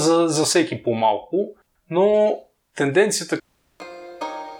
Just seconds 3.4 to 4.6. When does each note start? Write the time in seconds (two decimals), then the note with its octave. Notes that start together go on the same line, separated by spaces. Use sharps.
3.80 F4 C5
4.21 D#4 G4 A#4 C#5